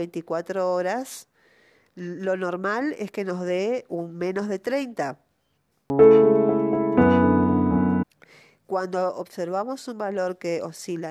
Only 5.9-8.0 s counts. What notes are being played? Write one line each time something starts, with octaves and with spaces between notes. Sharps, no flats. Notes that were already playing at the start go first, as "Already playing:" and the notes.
Already playing: C#3
A3 E4 A4
G#3
E4
E4
F#2 B3 B4
D3
D3
F#2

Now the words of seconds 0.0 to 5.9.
24 horas, lo normal es que nos dé un menos de 30